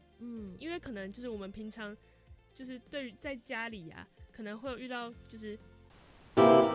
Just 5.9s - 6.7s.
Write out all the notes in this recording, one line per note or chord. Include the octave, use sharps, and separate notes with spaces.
C3 E3 A#3 E4 G4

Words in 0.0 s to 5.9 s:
嗯，因为可能就是我们平常就是对于在家里啊，可能会有遇到就是